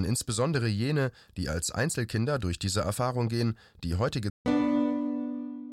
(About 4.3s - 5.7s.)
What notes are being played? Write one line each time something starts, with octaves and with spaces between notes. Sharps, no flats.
B3 D4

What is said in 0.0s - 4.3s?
insbesondere jene, die als Einzelkinder durch diese Erfahrung gehen, die heutige